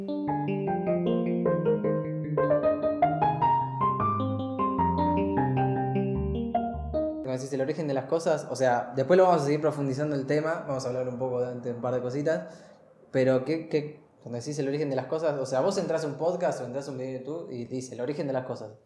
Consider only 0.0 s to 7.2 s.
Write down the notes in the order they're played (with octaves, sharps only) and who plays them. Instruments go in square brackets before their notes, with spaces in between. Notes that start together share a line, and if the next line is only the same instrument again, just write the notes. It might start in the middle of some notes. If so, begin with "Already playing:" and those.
Already playing: [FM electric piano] G3
D4
[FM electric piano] D3 [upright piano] G#5
[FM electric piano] G3
[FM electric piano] F3 [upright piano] G5
[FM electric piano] F3 [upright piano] D#5
[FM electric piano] A#3 [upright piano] C5
[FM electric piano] F3
[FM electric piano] D#3 [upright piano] C5
[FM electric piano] G#3 [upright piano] A#4
[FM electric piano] D#3 [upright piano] C5
[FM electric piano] D#3
D3
[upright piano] C5
[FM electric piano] D4
[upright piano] D5
[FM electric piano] D4 [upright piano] D#5
[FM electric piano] D4 [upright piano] D#5
[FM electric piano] D#3 [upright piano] F5
[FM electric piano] C3 [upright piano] G#5
[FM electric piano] C3 [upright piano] A#5
[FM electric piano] C3
[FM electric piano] G3 [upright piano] C6
[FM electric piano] G#2 [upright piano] D6
[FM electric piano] C4
C4
[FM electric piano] G3 [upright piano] C6
[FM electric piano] F2 [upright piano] A#5
[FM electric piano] D4 [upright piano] A#5
[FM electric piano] G3
[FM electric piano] C3 [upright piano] G#5
[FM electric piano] G3 [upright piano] G5
[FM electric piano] C3 [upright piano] G5
[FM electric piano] G3
D2
A#3
[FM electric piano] A#3 [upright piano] F5
[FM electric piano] D2
[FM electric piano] D#4 [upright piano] D#5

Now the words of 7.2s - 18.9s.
cuando decís el origen de las cosas? O sea, después lo vamos a seguir profundizando el tema, vamos a hablar un poco de, un par de cositas, pero ¿qué, qué, cuando decís el origen de las cosas, o sea, vos entras a un podcast o entras a un video de YouTube y te dice el origen de las cosas,